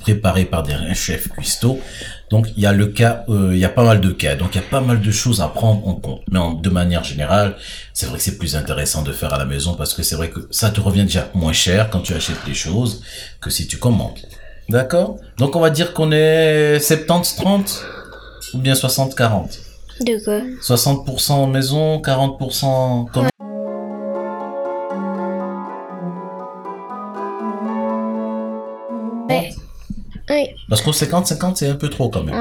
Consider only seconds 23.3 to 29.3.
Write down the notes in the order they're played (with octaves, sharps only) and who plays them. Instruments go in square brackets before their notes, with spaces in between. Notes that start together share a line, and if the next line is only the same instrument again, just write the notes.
[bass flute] G#3 [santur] C#4
[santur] F4 A4
C#4
F4 A4
C#4
F4 A4
[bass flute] G3 [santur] C#4
[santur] F4 A4
B3
E4 G4 B4
[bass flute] F#3 [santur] B3
[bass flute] F3
F#3
[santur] E4 G4 B4
B3
E4 G4 B4
[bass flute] G#3 [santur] B3
[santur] E4 G4 B4
[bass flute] A3 [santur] E4
[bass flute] G#3
A3
[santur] A4 C#5
E4
A4 C#5
E4
A4 C#5
[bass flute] A#3 [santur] E4
[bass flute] A3
A#3